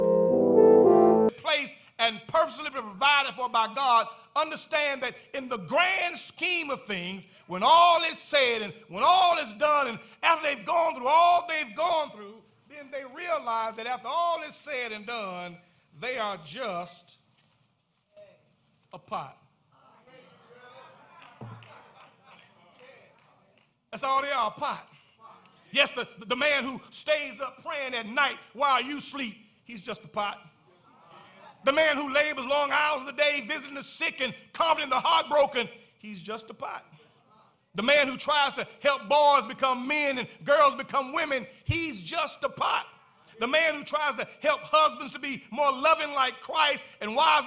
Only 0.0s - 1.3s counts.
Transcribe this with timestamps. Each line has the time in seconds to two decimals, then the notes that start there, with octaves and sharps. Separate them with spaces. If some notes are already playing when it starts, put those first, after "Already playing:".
Already playing: F3 G#3 A#4 C5
0.26 G#2 E3 G3 B3
0.55 G4 A4
0.85 A2 E3 A3 F4 G4